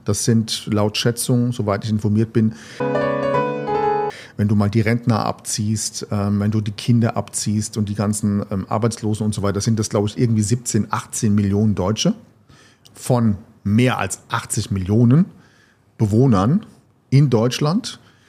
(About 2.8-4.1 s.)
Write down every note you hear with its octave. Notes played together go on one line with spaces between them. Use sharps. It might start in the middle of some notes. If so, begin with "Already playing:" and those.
Already playing: C#3 G#3 B3 B4
D5
C#5
C#5
D3 A3 B4
G#4
A4
G#4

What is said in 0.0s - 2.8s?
Das sind laut Schätzung, soweit ich informiert bin,